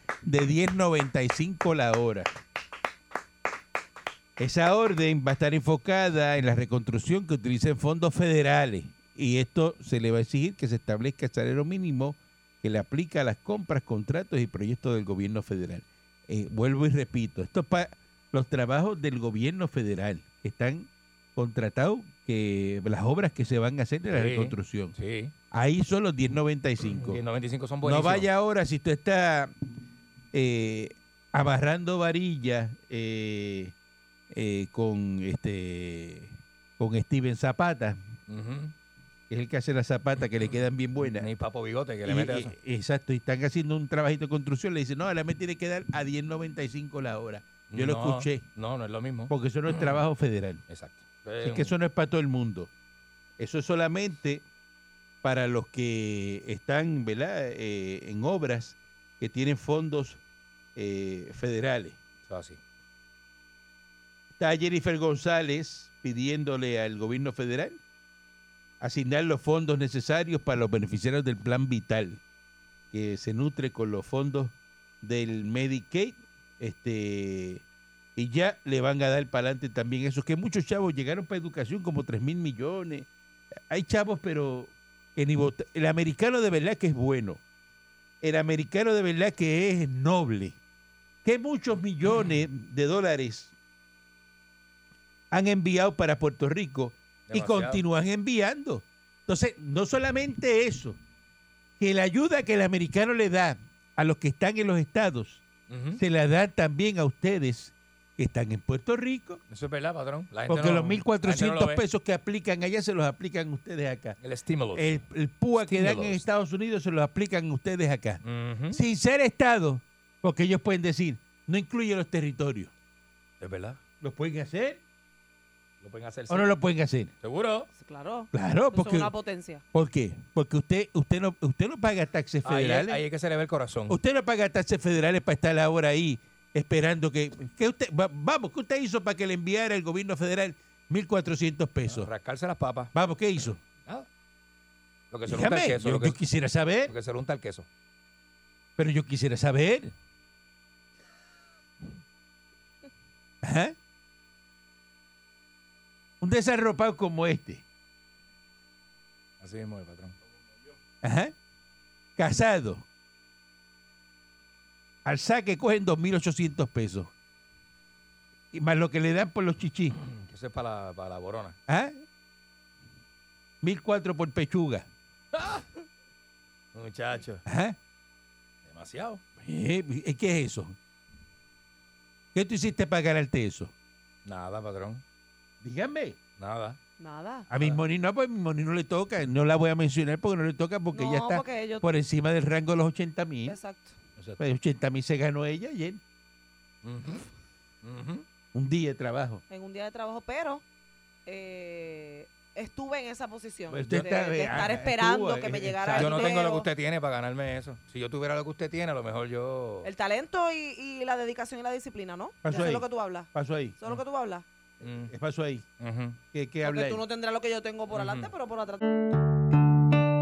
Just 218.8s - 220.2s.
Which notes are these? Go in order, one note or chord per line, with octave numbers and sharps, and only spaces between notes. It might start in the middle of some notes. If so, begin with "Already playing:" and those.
Already playing: A3 D4
D2
D3
D4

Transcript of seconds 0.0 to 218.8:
de 10.95 la hora. Esa orden va a estar enfocada en la reconstrucción que utilicen fondos federales y esto se le va a exigir que se establezca el salario mínimo que le aplica a las compras, contratos y proyectos del gobierno federal. Eh, vuelvo y repito, esto es para los trabajos del gobierno federal que están contratados, que las obras que se van a hacer de la Sí. reconstrucción. Sí. Ahí son los 10.95. Y el 95 son No vaya ahora si usted está eh, amarrando varillas eh, eh, con este con Steven Zapata, que es el que hace las zapatas que le quedan bien buenas. Ni papo bigote que le Y- mete eso. exacto, y están haciendo un trabajito de construcción, le dicen, no, ahora me tiene que dar a 10.95 la hora. Yo lo escuché, No, no es lo mismo. porque eso no es trabajo federal. Exacto. Así que eso no es para todo el mundo. Eso es solamente para los que están ¿verdad? Eh, en obras que tienen fondos eh, federales. Eso así. Está Jennifer González pidiéndole al gobierno federal asignar los fondos necesarios para los beneficiarios del plan vital, que se nutre con los fondos del Medicaid, este y ya le van a dar para adelante también esos que muchos chavos llegaron para educación como 3 mil millones. Hay chavos, pero el americano de verdad que es bueno. El americano de verdad que es noble. Que muchos millones de dólares han enviado para Puerto Rico y continúan enviando. Entonces, no solamente eso, que la ayuda que el americano le da a los que están en los estados, se la da también a ustedes que están en Puerto Rico, Eso es verdad, patrón. La gente porque no- los la gente no 1.400 lo ve. pesos que aplican allá se los aplican ustedes acá. El estímulo. El, el PUA que dan en. Estados Unidos se los aplican ustedes acá. Sin ser Estado, porque ellos pueden decir, no incluye los territorios. Es verdad. ¿Lo pueden hacer Lo pueden hacer. o no lo pueden hacer? ¿Seguro? Claro. Claro, Eso es porque... una potencia. ¿Por qué? Porque usted usted no usted no paga taxes Ahí, federales. ahí hay que se le ve el corazón. Usted no paga taxes federales para estar ahora ahí esperando que... que usted, va- vamos, ¿qué usted hizo para que le enviara el gobierno federal 1.400 pesos? Rascarse las papas. Vamos, ¿qué hizo? Nada. Lo que se le unta el Dígame, queso. yo, Lo que, yo quisiera saber, lo que se le unta el queso. pero yo quisiera saber. Ajá. Un desarropado como este, Así mismo es, patrón. ajá, casado, al saque cogen 2.800 pesos. Y más lo que le dan por los chichis. Que eso es para la, para la borona. ¿Ah? 1.400 por pechuga. Muchacho. Ajá. Demasiado. Eh, ¿Qué es eso? ¿Qué tú hiciste para ganarte eso? Nada, patrón. Dígame. Nada. Nada. A mi Moni no, pues a mi Moni no le toca. No la voy a mencionar porque no le toca porque No, ella está porque ellos- por encima del rango de los 80 mil. Exacto. Pues 80 mil se ganó ella ayer. Ujú. Ujú. Un día de trabajo. En un día de trabajo, pero eh, estuve en esa posición. Pues de, usted está- de ah, estar estuvo, esperando eh, que me eh, llegara Yo el no tengo lo que usted tiene para ganarme eso. Si yo tuviera lo que usted tiene, a lo mejor yo. El talento y, y la dedicación y la disciplina, ¿no? Pasó Eso ahí. es lo que tú hablas. Pasó ahí. Eso es lo que tú hablas. Mm. ¿Qué pasó ahí? Ujú. ¿Qué, qué Porque tú no tendrás lo que yo tengo por adelante, pero por atrás